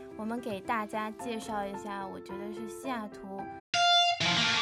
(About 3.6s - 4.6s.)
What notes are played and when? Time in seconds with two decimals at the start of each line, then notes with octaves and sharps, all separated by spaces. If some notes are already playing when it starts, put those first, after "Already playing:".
3.74 F5
4.21 E3 F3
4.37 A3 A#3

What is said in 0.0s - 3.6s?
我们给大家介绍一下，我觉得是西雅图